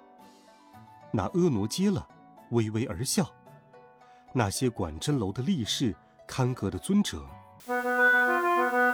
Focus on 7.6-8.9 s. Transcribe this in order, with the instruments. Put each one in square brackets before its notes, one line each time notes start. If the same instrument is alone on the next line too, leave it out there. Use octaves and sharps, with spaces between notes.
[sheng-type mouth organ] B3
B3
B4
B3
F4
F4
B3
B3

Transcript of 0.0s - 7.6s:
那婀娜接了，微微而笑。那些管真楼的力士、看阁的尊者，